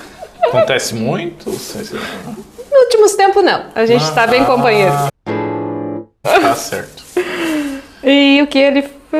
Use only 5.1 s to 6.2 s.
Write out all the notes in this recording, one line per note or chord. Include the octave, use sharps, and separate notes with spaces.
A2 F3 D4 G#4 B4 A5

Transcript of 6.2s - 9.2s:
Tá certo. E o que ele